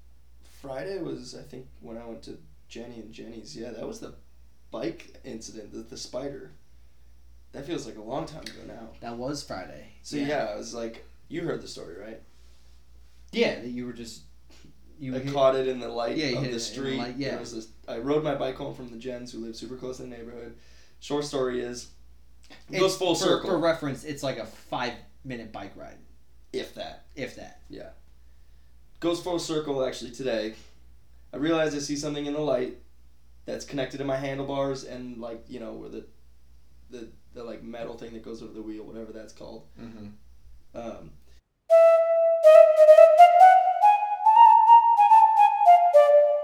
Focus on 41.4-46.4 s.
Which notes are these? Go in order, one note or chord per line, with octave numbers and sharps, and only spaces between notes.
E5
D#5
E5
D#5
D#5
E5
F5
F#5
G#5
A5
A#5
A5
A#5
G#5
A5
G#5
F5
D5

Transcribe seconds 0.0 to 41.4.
friday was i think when i went to jenny and jenny's yeah that was the bike incident the, the spider that feels like a long time ago now That was Friday. so yeah, I was like you heard the story right Yeah, that you were just. You i hit- caught it in the light Yeah, of hit it in the the street light, yeah. There was this, i rode my bike home from the gens who live super close to the neighborhood short story is it goes full for, circle For reference, it's like a five minute bike ride, if that if that. Yeah. Goes full circle actually today. I realize I see something in the light that's connected to my handlebars and like you know where the the the like metal thing that goes over the wheel, whatever that's called. Mm-hmm. Um,